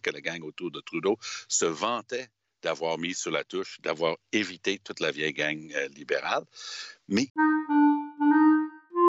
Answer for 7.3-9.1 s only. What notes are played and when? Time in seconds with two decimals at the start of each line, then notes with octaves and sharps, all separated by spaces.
7.38 D#4
7.69 D4
8.20 D4
8.31 D#4
8.93 F4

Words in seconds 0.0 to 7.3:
que la gang autour de Trudeau se vantait d'avoir mis sur la touche, d'avoir évité toute la vieille gang euh, libérale, mais